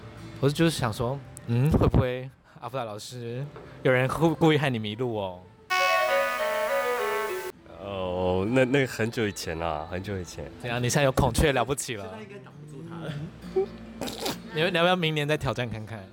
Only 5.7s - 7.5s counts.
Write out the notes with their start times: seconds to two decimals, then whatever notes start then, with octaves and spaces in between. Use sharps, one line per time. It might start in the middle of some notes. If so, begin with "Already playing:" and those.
Already playing: F#4
5.79 C#5
5.88 E5
5.98 D#5
6.08 B3 C#5
6.38 A3 D#5
6.53 D#5
6.68 B3 C#5
6.83 B4
6.98 A3 G#4
7.28 F#4